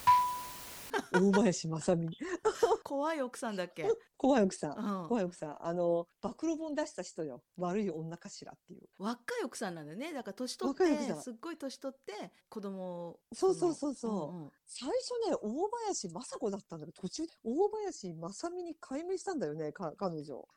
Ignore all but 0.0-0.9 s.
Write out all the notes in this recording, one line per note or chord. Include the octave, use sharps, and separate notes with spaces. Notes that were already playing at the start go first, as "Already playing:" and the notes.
B5